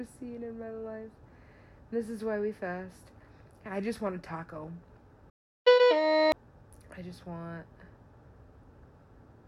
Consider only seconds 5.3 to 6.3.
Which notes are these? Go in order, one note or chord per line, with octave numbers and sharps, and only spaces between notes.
B4
B4
D#4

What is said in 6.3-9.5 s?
I just want